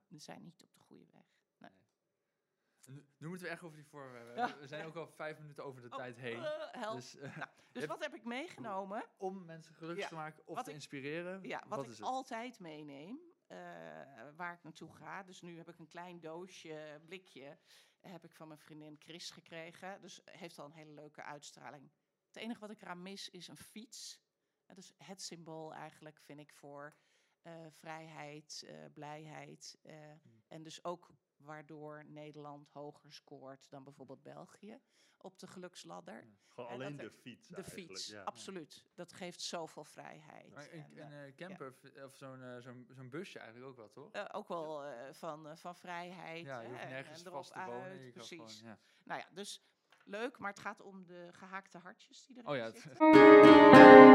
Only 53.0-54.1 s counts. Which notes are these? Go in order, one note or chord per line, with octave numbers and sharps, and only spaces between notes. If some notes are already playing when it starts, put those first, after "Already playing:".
Already playing: D#4
G#3 D4 G#4
G#3 D4 G#4
G#3 C4 D4 G#4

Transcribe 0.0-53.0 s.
we zijn niet op de goede weg. En Nu, nu moeten we echt over die. Ja. hebben. We zijn ook al vijf minuten over de Oh, tijd heen. eh. Dus eh, dus wat heb ik meegenomen? om mensen gelukkig Ja, te maken of wat te ik- inspireren, Ja, wat, wat ik altijd meeneem, eh, waar ik naartoe ga. Dus nu heb ik een klein doosje, blikje, heb ik van mijn vriendin Chris gekregen. Dus heeft al een hele leuke uitstraling. Het enige wat ik eraan mis is een fiets. Dat is het symbool eigenlijk, vind ik, voor eh, vrijheid, eh, blijheid. Hmm. En dus ook waardoor Nederland hoger scoort dan bijvoorbeeld België op de geluksladder. Ja. Gewoon En alleen de fiets De eigenlijk, fiets, ja. absoluut. Dat geeft zoveel vrijheid. Maar een, En, een eh, eh, camper of zo'n eh, zo'n zo'n busje eigenlijk ook wel, toch? ook wel eh, van, van vrijheid. ja, je hè, hoeft en- nergens en vast te wonen. uit, je kan precies. gewoon, ja. Nou ja, dus leuk, maar het gaat om de gehaakte hartjes die erin Oh ja, het zitten.